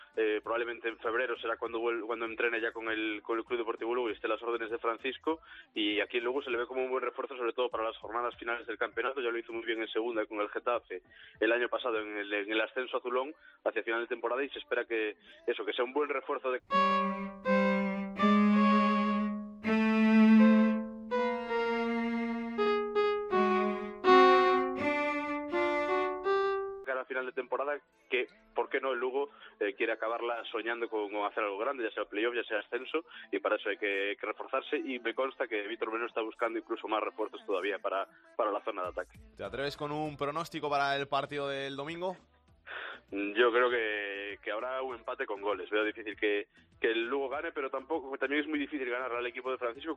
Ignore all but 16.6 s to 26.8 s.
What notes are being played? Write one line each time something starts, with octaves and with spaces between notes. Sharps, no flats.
G3 C#5
G3 C5
G#3 D5
C#5
A3
C5
A#3 B4
A#4
G#4
G#4
G#3 F#4
C4 F#4
D4
D4 F4
F#4
G4